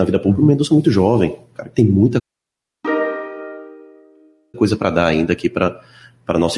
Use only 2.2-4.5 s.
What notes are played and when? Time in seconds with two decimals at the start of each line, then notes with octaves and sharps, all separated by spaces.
2.84 D#4 G4 A#4 D#5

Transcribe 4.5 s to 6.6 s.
coisa para dar ainda aqui para nosso